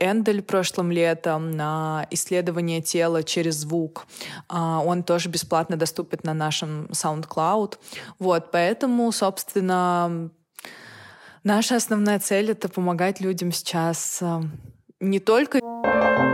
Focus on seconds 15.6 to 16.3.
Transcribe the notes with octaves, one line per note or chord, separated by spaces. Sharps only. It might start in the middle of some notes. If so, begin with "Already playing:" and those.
Already playing: A#3
A3 C5
D5
C5
C3 C5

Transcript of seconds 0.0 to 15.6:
Эндель прошлым летом на исследование тела через звук. Э, он тоже бесплатно доступен на нашем SoundCloud. Вот, поэтому, собственно, Наша основная цель— это помогать людям сейчас э, не только